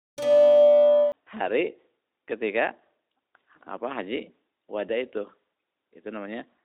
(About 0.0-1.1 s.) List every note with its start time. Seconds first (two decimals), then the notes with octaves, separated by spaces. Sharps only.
0.18 B3 D4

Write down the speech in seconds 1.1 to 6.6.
Hari ketika apa haji wada itu. Itu namanya